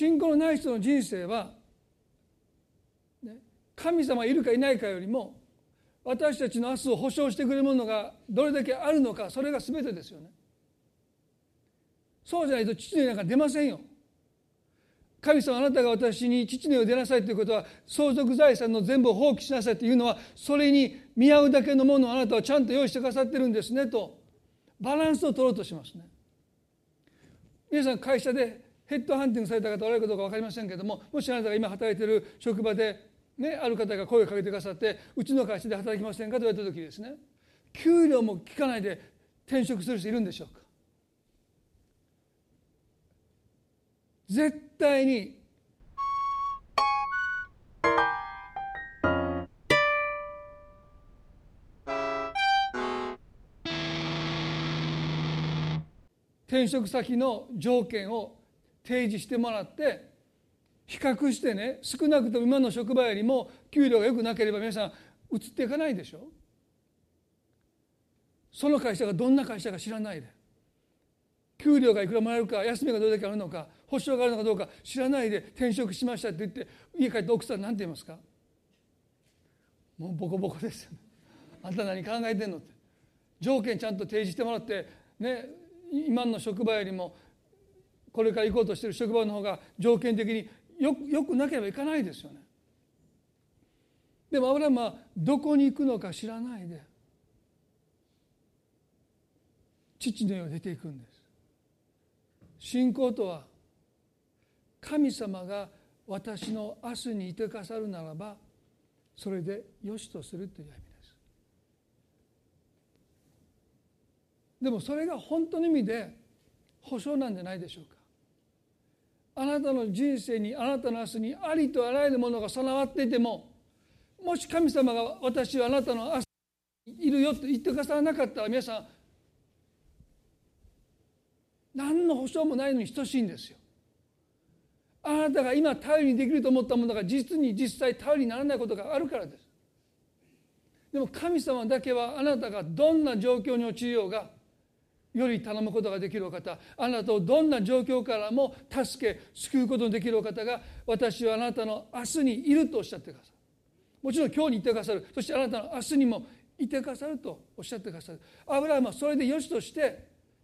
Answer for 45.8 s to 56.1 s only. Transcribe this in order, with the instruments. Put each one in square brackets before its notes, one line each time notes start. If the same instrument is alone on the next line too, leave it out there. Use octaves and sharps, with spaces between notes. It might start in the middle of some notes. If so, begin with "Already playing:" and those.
[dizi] C#6
[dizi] G#5 [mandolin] C#6
[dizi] F#6
[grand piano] E4 A#4 D5 C6 G#6 C7
G5 G#5 A#5 B5 D6 G6
G5
A#6
F2 C#4 F4 D#5 B5 F6
[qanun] D5 B5
[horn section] C#3 E4 G4 E5
G5
B2 G#3 A3
[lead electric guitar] D#2 E4